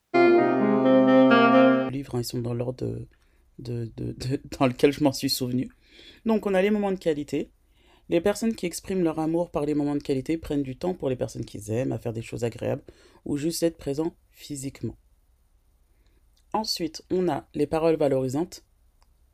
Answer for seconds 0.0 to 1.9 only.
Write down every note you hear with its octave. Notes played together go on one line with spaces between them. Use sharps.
C3 F4
A#2
C3 D#4
G#3
C4
C4
A#3
C4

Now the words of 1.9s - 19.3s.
livre, hein, ils sont dans l'ordre dans lequel je m'en suis souvenu. Donc, on a les moments de qualité. Les personnes qui expriment leur amour par les moments de qualité prennent du temps pour les personnes qu'ils aiment, à faire des choses agréables ou juste être présent physiquement. Ensuite, on a les paroles valorisantes.